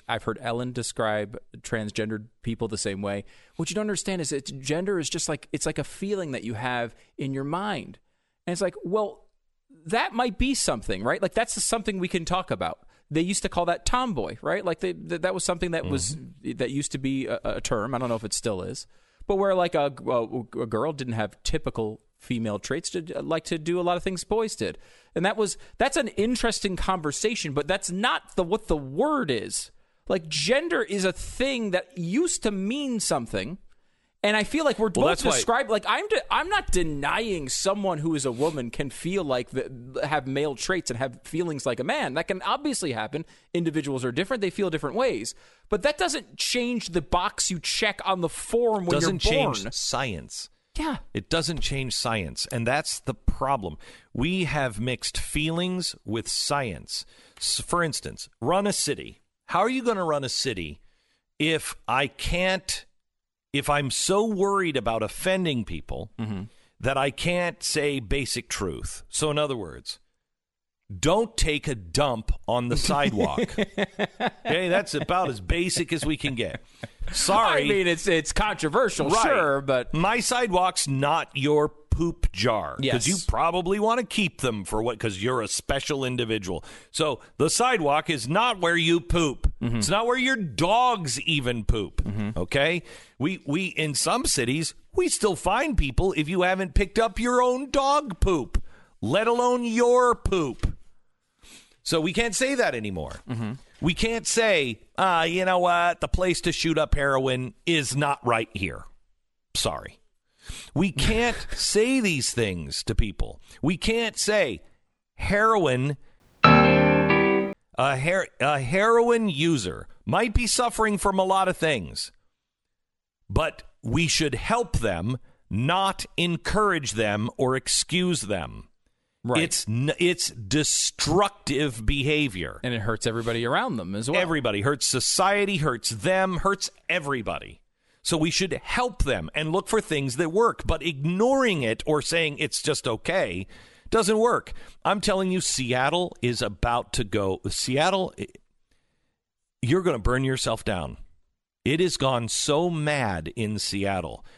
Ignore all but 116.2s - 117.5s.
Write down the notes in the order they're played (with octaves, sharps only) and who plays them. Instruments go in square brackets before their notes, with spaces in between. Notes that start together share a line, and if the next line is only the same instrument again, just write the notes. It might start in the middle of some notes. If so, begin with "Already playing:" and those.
[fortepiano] D#2 [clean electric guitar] G3 C4 [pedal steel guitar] E6
[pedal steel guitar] D4 C5
B3 E4 G4